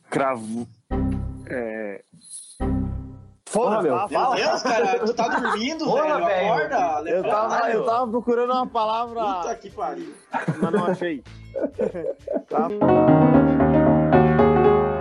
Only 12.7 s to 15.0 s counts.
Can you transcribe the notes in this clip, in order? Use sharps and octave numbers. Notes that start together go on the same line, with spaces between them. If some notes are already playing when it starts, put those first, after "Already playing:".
Already playing: G#3
F#1 D#4
F#4
D#4
D#3 C#4
B3
D#2 C#4
D#2
D#4
D#2
D#2 F#4
D#2 G#4
F#4
G#3 G#4